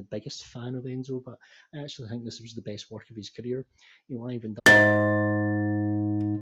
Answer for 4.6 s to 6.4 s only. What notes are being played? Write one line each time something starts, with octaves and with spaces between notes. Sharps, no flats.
G#2 A6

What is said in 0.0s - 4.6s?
biggest fan of Enzo, but I actually think this was the best work of his career. You know, he livened